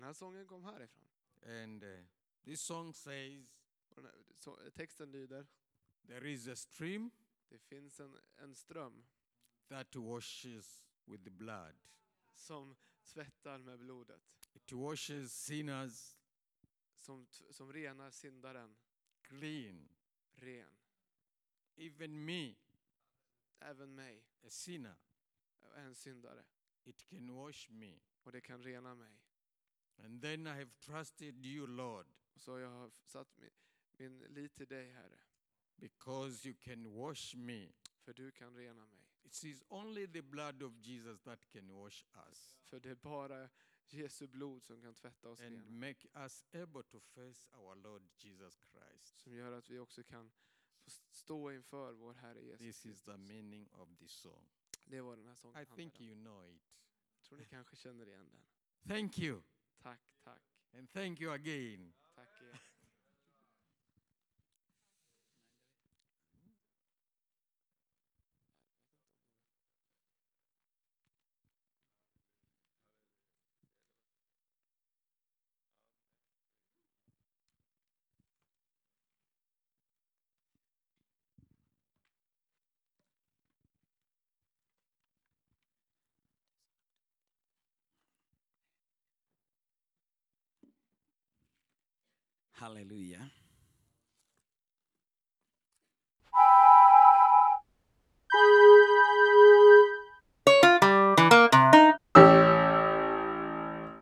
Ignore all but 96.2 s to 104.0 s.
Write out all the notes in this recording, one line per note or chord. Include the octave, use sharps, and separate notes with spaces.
G5 G#5 B5 E6
G#4 B5 G6
C#5
F4
G3
E3
A#3
C3
D#4
A1 C#4 G4 E6